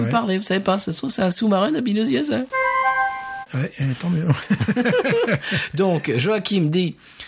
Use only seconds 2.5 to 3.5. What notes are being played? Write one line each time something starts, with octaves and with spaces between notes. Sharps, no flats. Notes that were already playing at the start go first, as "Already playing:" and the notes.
C5
B5
C6
G5